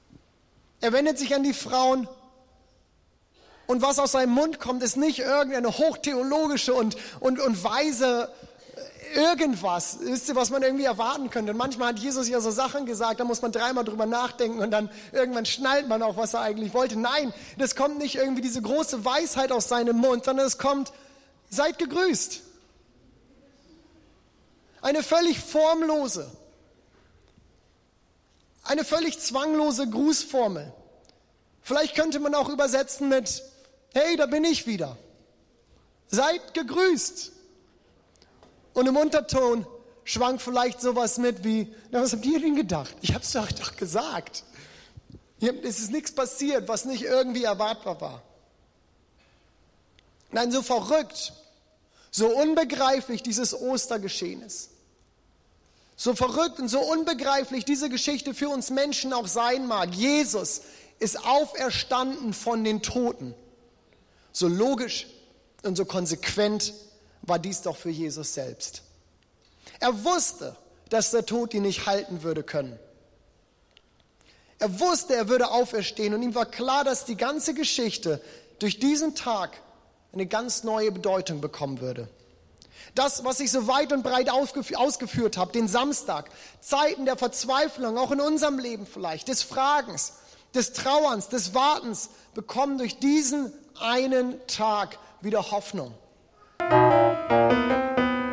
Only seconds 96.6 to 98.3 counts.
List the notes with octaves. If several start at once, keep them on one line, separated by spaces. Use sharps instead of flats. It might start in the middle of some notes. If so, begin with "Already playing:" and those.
Already playing: E4 F4
B2 D#4
A#2 E4
A#2 A#3
B3
C4
B3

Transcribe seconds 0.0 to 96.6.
Er wendet sich an die Frauen und was aus seinem Mund kommt, ist nicht irgendeine hochtheologische und, und, und weise irgendwas, wisst ihr, was man irgendwie erwarten könnte. Und manchmal hat Jesus ja so Sachen gesagt, da muss man dreimal drüber nachdenken und dann irgendwann schnallt man auch, was er eigentlich wollte. Nein, das kommt nicht irgendwie diese große Weisheit aus seinem Mund, sondern es kommt, seid gegrüßt. Eine völlig formlose, eine völlig zwanglose Grußformel. Vielleicht könnte man auch übersetzen mit, hey, da bin ich wieder. Seid gegrüßt. Und im Unterton schwang vielleicht sowas mit wie, na, was habt ihr denn gedacht? Ich hab's euch doch gesagt. Es ist nichts passiert, was nicht irgendwie erwartbar war. Nein, so verrückt, so unbegreiflich dieses Ostergeschehen ist. So verrückt und so unbegreiflich diese Geschichte für uns Menschen auch sein mag. Jesus ist auferstanden von den Toten. So logisch und so konsequent war dies doch für Jesus selbst. Er wusste, dass der Tod ihn nicht halten würde können. Er wusste, er würde auferstehen und ihm war klar, dass die ganze Geschichte durch diesen Tag eine ganz neue Bedeutung bekommen würde. Das, was ich so weit und breit ausgeführt habe, den Samstag, Zeiten der Verzweiflung, auch in unserem Leben vielleicht, des Fragens, des Trauerns, des Wartens, bekommen durch diesen einen Tag wieder Hoffnung.